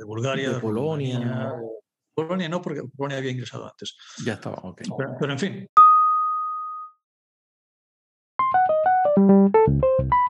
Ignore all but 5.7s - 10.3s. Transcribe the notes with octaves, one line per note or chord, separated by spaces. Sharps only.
D#6
C6
F#5
D#5
F#5
D5
G3
G3
A4
C#2
C5
C2
B5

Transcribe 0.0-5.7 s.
Bulgaria, de Polonia. Polonia no, porque Polonia había ingresado antes. Ya estaba, ok. Pero, en fin,